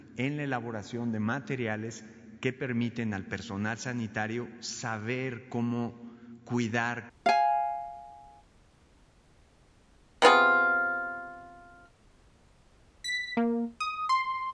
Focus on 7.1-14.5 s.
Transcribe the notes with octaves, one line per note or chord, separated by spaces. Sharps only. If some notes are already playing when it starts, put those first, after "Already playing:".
F5 G#5
C3 B3 F4 G#4
B6
A#3
D#6
C6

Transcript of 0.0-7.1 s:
en la elaboración de materiales que permiten al personal sanitario saber cómo cuidar,